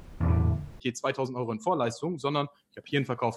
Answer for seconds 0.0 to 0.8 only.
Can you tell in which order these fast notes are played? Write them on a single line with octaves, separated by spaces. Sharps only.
E2 A2 D3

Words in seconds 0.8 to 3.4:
gehe 2000 Euro in Vorleistung, sondern ich habe hier einen Verkauf